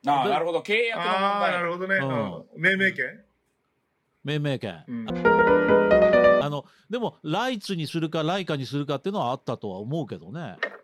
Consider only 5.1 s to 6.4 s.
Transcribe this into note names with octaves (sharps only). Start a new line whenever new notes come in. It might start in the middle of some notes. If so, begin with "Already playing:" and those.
Already playing: F3 B3
G#3 A#4
A#4
D4 B4
G#3 B4
F#3 D#5
D#5
B3 D5
D5